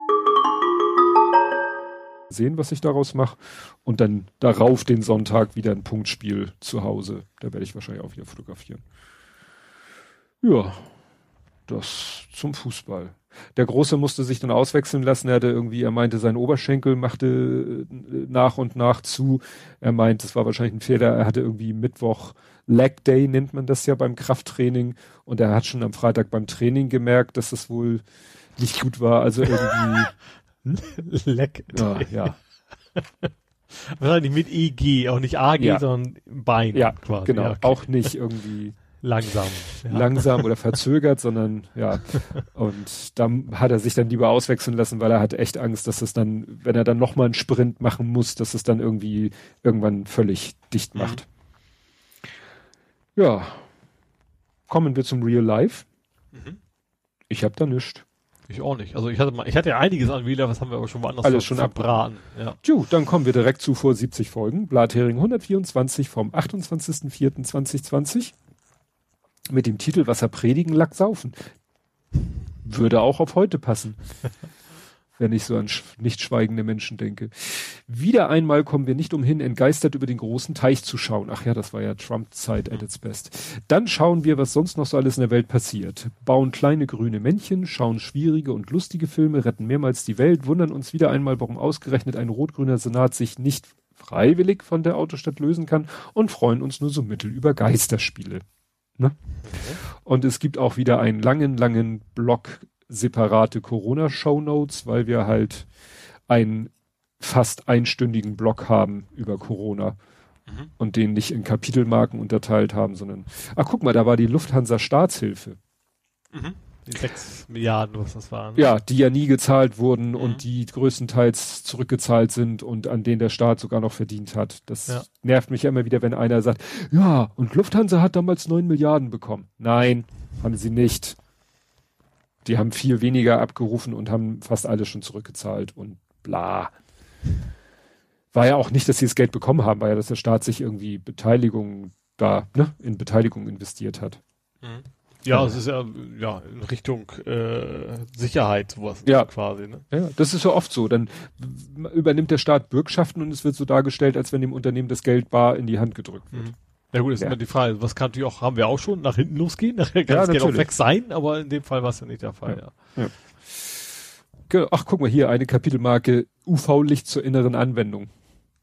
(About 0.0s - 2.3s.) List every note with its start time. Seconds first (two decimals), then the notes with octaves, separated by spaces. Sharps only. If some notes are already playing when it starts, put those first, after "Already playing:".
Already playing: D#4
0.09 G#4 D6
0.26 G#4 D6
0.36 C#6
0.44 D#4 C6
0.62 F4 D6
0.80 G#4 D6
0.97 F4 D#6
1.16 G#4 A5
1.33 C#5 A#5
1.52 C#5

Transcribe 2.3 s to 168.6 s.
sehen, was ich daraus mache. Und dann darauf den Sonntag wieder ein Punktspiel zu Hause. Da werde ich wahrscheinlich auch wieder fotografieren. Ja, das zum Fußball. Der Große musste sich dann auswechseln lassen. Er hatte irgendwie, er meinte, sein Oberschenkel machte äh, nach und nach zu. Er meint, es war wahrscheinlich ein Fehler. Er hatte irgendwie Mittwoch Leg Day nennt man das ja beim Krafttraining. Und er hat schon am Freitag beim Training gemerkt, dass das wohl nicht gut war. Also irgendwie. Hm? Leg Day. Ja, ja. Wahrscheinlich mit EG, auch nicht AG, ja. sondern Bein. Ja, quasi. genau. Ja, okay. Auch nicht irgendwie langsam. Ja. Langsam oder verzögert, sondern ja. Und dann hat er sich dann lieber auswechseln lassen, weil er hatte echt Angst, dass es dann, wenn er dann nochmal einen Sprint machen muss, dass es dann irgendwie irgendwann völlig dicht mhm. macht. Mhm. Ja. Kommen wir zum Real Life. Mhm. Ich habe da nichts. Ich auch nicht. Also ich hatte mal, ich hatte ja einiges an Wheeler, was haben wir aber schon woanders Alles schon verbraten. Ja. Ju, dann kommen wir direkt zu vor 70 Folgen. Blathering 124 vom 28.04.2020 mit dem Titel Wasser predigen, Lack saufen. Würde auch auf heute passen. wenn ich so an nicht schweigende Menschen denke. Wieder einmal kommen wir nicht umhin, entgeistert über den großen Teich zu schauen. Ach ja, das war ja Trump-Zeit at its best. Dann schauen wir, was sonst noch so alles in der Welt passiert. Bauen kleine grüne Männchen, schauen schwierige und lustige Filme, retten mehrmals die Welt, wundern uns wieder einmal, warum ausgerechnet ein rot-grüner Senat sich nicht freiwillig von der Autostadt lösen kann und freuen uns nur so mittel über Geisterspiele. Ne? Und es gibt auch wieder einen langen, langen Block separate Corona-Show Notes, weil wir halt einen fast einstündigen Block haben über Corona mhm. und den nicht in Kapitelmarken unterteilt haben, sondern, ach guck mal, da war die Lufthansa Staatshilfe. Mhm. Die sechs Milliarden, was das waren. Ja, die ja nie gezahlt wurden mhm. und die größtenteils zurückgezahlt sind und an denen der Staat sogar noch verdient hat. Das ja. nervt mich ja immer wieder, wenn einer sagt, ja, und Lufthansa hat damals neun Milliarden bekommen. Nein, haben sie nicht. Die haben viel weniger abgerufen und haben fast alles schon zurückgezahlt und bla. War ja auch nicht, dass sie das Geld bekommen haben, war ja, dass der Staat sich irgendwie Beteiligung da, ne, in Beteiligung investiert hat. Mhm. Ja, es ist ja, ja in Richtung äh, Sicherheit sowas ja. quasi. Ne? Ja, das ist ja oft so. Dann übernimmt der Staat Bürgschaften und es wird so dargestellt, als wenn dem Unternehmen das Geld bar in die Hand gedrückt wird. Mhm. Ja gut, ist ja. immer die Frage, was kann natürlich auch, haben wir auch schon, nach hinten losgehen, nachher kann ja, das Geld auch weg sein, aber in dem Fall war es ja nicht der Fall, ja. ja. ja. Ach, guck mal hier, eine Kapitelmarke UV-Licht zur inneren Anwendung.